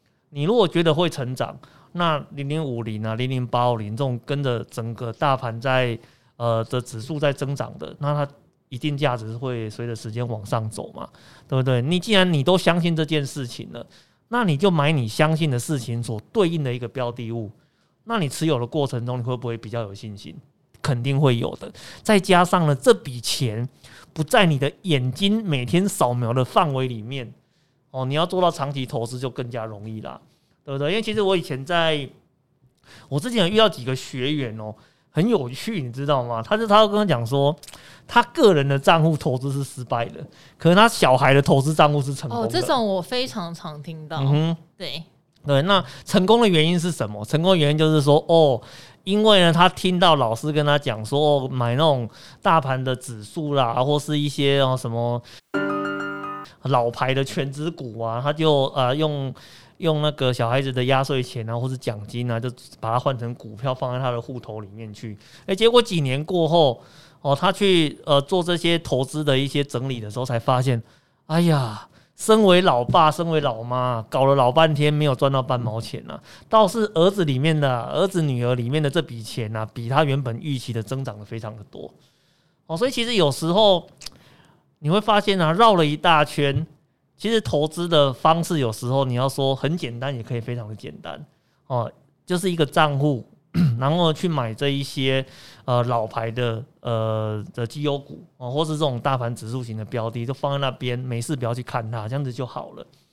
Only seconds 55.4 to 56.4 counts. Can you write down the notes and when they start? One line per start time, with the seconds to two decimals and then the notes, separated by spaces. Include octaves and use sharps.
55.54 D3 G3 D4 F6
55.69 D#6
55.85 F6
56.00 F6
56.23 D#6